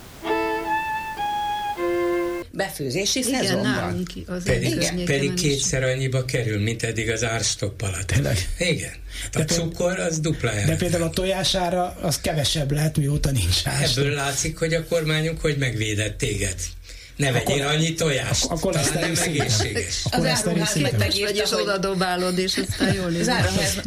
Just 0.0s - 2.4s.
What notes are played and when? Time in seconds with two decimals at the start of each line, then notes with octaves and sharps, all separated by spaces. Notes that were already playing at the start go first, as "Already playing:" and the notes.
0.24 E4 A4
0.67 A5
1.17 G#5
1.77 F4 C5